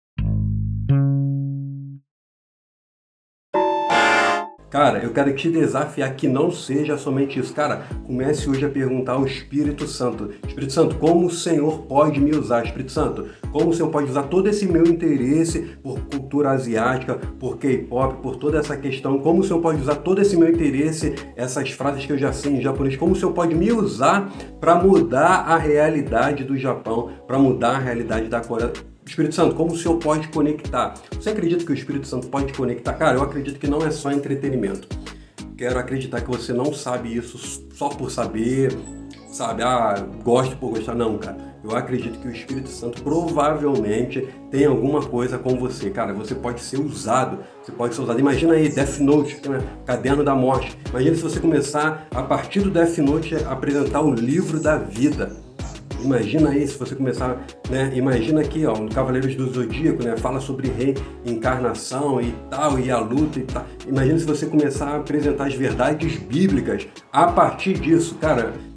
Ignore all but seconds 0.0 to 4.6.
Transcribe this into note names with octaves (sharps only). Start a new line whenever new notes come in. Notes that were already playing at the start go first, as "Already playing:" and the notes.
G#1
C#3
E4 F#4 D5 A5
A2 G#3 A#3 D4 F4 G#5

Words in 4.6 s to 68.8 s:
Cara, eu quero te desafiar que não seja somente isso. Cara, comece hoje a perguntar ao Espírito Santo: Espírito Santo, como o Senhor pode me usar? Espírito Santo, como o Senhor pode usar todo esse meu interesse por cultura asiática, por K-pop, por toda essa questão? Como o Senhor pode usar todo esse meu interesse, essas frases que eu já sei em japonês? Como o Senhor pode me usar para mudar a realidade do Japão, para mudar a realidade da Coreia? Espírito Santo, como o Senhor pode conectar? Você acredita que o Espírito Santo pode conectar? Cara, eu acredito que não é só entretenimento. Quero acreditar que você não sabe isso só por saber, sabe? Ah, gosto por gostar. Não, cara. Eu acredito que o Espírito Santo provavelmente tem alguma coisa com você. Cara, você pode ser usado. Você pode ser usado. Imagina aí, Death Note, né? Caderno da Morte. Imagina se você começar, a partir do Death Note, a apresentar o livro da vida Imagina aí se você começar, né? Imagina aqui, ó, no Cavaleiros do Zodíaco, né? Fala sobre reencarnação e tal, e a luta e tal. Imagina se você começar a apresentar as verdades bíblicas a partir disso, cara.